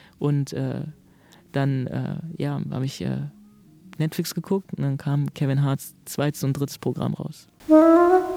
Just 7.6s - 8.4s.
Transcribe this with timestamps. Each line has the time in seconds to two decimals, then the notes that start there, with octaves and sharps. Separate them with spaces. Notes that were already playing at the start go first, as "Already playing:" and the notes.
7.69 D#4
7.82 E4
7.96 F4
8.10 F#4